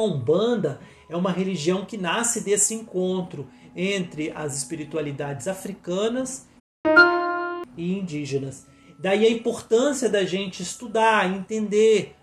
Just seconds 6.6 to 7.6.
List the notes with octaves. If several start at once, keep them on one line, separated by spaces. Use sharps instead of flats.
D#4
F4 F6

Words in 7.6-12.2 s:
e indígenas. Daí a importância da gente estudar, entender,